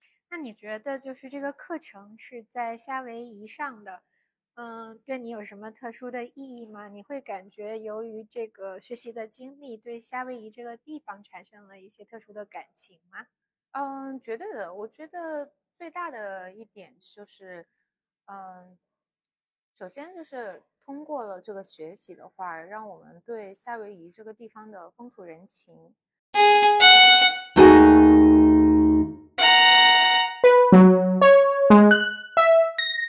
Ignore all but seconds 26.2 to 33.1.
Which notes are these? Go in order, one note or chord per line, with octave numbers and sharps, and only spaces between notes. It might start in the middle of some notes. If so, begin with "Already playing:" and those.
G#4
F#5
D#2 A3 D#4 F#4 G#4 G#5
F#5 A#5
B4
F#3
C#5
G#3
F#6
E5
A#6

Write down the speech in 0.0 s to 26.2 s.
那你觉得就是这个课程是在夏威夷上的，嗯，对你有什么特殊的意义吗？你会感觉由于这个学习的经历，对夏威夷这个地方产生了一些特殊的感情吗？嗯，绝对的。我觉得最大的一点就是，嗯，首先就是通过了这个学习的话，让我们对夏威夷这个地方的风土人情